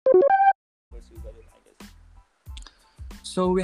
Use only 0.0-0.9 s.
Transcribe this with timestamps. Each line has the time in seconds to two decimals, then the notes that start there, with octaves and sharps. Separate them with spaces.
0.06 C5
0.14 F#4
0.22 C#5
0.30 G5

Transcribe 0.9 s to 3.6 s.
pursue गर्यौ I guess we